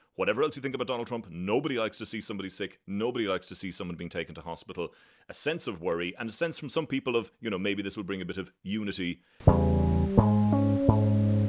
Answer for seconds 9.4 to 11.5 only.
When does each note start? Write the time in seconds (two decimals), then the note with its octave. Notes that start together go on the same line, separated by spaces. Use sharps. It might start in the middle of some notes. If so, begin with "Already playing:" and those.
9.47 E2 C#3 G3
10.17 G#2 G#3
10.52 C#4
10.88 G#2